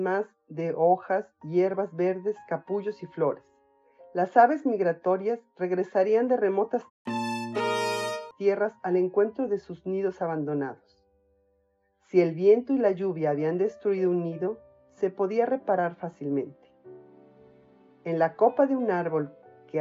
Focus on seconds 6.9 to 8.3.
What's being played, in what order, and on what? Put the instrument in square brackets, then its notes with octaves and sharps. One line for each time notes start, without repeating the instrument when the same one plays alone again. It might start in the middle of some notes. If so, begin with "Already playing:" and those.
[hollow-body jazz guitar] A#2 [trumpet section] A5
[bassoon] G#3 [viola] A#4 [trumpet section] D#5